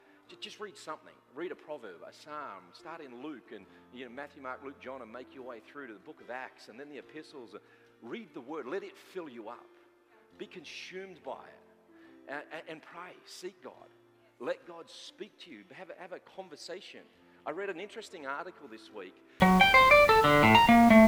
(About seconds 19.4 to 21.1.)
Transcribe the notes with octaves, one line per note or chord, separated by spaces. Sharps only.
F#3
G5
C5
D5
A4
D3
A2
A#5
A#3
A3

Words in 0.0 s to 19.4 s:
Just read something. Read a proverb, a psalm. Start in Luke and you know Matthew, Mark, Luke, John, and make your way through to the book of Acts and then the epistles. Read the word. Let it fill you up. Be consumed by it, and, and pray. Seek God. Let God speak to you. Have a, have a conversation. I read an interesting article this week,